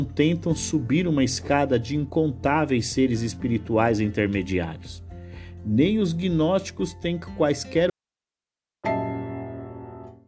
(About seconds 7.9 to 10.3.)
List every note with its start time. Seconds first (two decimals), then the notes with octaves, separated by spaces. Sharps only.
8.84 D#1 F#2 D#5 E5 A5 C7